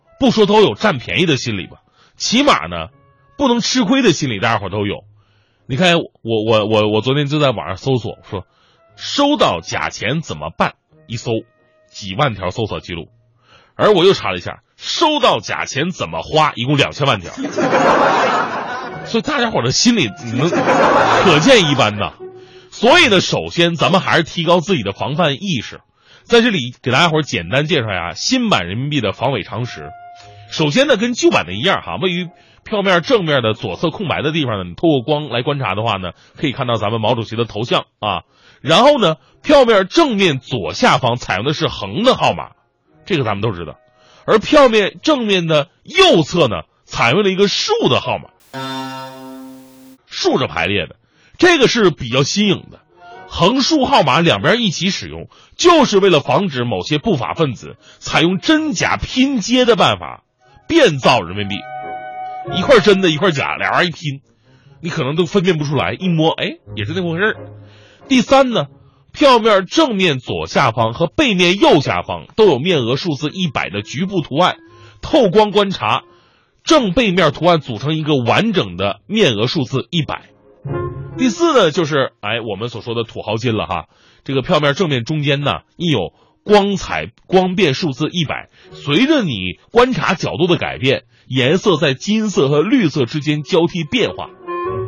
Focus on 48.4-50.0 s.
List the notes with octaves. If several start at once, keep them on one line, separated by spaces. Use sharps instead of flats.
C3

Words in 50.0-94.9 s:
竖着排列的，这个是比较新颖的。横竖号码两边一起使用，就是为了防止某些不法分子采用真假拼接的办法变造人民币。一块真的，一块假，俩玩意一拼，你可能都分辨不出来。一摸，哎，也是那回事第三呢，票面正面左下方和背面右下方都有面额数字一百的局部图案，透光观察。正背面图案组成一个完整的面额数字一百。第四呢，就是哎，我们所说的土豪金了哈。这个票面正面中间呢，印有光彩光变数字一百，随着你观察角度的改变，颜色在金色和绿色之间交替变化。